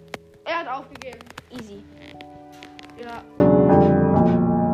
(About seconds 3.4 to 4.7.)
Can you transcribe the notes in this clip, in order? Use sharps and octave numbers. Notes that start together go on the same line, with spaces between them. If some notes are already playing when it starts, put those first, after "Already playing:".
Already playing: E1 E2 C#3 F#3 D4
F2 D3 G3
B1 A#2 F3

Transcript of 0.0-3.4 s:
Er hat aufgegeben. Easy. Ja,